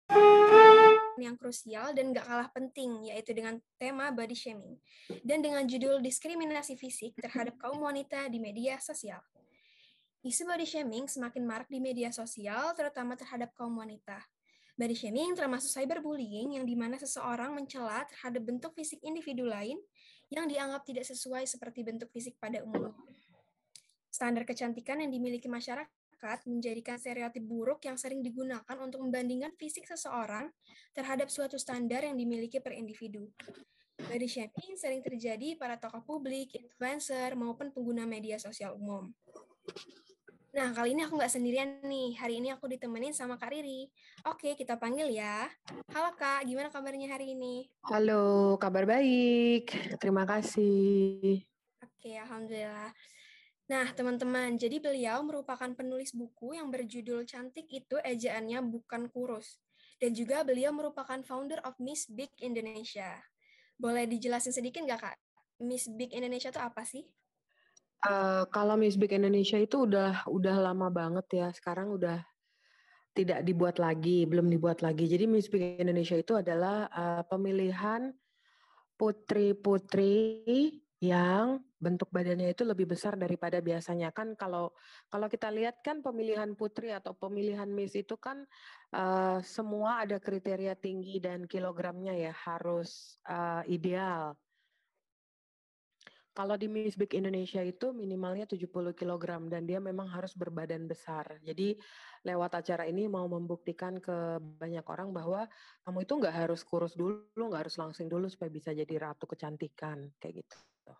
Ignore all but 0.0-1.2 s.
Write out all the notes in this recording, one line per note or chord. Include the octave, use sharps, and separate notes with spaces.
G#4
A4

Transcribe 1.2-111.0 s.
yang krusial dan gak kalah penting, yaitu dengan tema body shaming, dan dengan judul diskriminasi fisik terhadap kaum wanita di media sosial. Isu body shaming semakin marak di media sosial, terutama terhadap kaum wanita. Body shaming termasuk cyberbullying yang di mana seseorang mencela terhadap bentuk fisik individu lain yang dianggap tidak sesuai seperti bentuk fisik pada umumnya. Standar kecantikan yang dimiliki masyarakat masyarakat menjadikan stereotip buruk yang sering digunakan untuk membandingkan fisik seseorang terhadap suatu standar yang dimiliki per individu. Body shaming sering terjadi pada tokoh publik, influencer, maupun pengguna media sosial umum. Nah, kali ini aku nggak sendirian nih. Hari ini aku ditemenin sama Kak Riri. Oke, kita panggil ya. Halo Kak, gimana kabarnya hari ini? Halo, kabar baik. Terima kasih. Oke, Alhamdulillah. Nah, teman-teman, jadi beliau merupakan penulis buku yang berjudul Cantik Itu Ejaannya Bukan Kurus. Dan juga beliau merupakan founder of Miss Big Indonesia. Boleh dijelasin sedikit nggak, Kak? Miss Big Indonesia itu apa sih? Uh, kalau Miss Big Indonesia itu udah udah lama banget ya. Sekarang udah tidak dibuat lagi, belum dibuat lagi. Jadi Miss Big Indonesia itu adalah uh, pemilihan putri-putri yang bentuk badannya itu lebih besar daripada biasanya kan kalau kalau kita lihat kan pemilihan putri atau pemilihan miss itu kan uh, semua ada kriteria tinggi dan kilogramnya ya harus uh, ideal. Kalau di Miss Big Indonesia itu minimalnya 70 kg dan dia memang harus berbadan besar. Jadi lewat acara ini mau membuktikan ke banyak orang bahwa kamu itu nggak harus kurus dulu, nggak harus langsing dulu supaya bisa jadi ratu kecantikan kayak gitu.